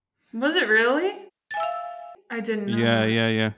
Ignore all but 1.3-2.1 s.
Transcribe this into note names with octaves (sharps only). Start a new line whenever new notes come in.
E5 F5 G#5 E6 A6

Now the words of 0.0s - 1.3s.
was it really?